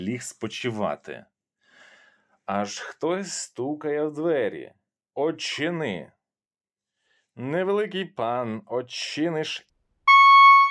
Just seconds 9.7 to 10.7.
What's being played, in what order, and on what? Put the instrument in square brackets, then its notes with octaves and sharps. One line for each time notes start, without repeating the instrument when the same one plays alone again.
[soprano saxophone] C#6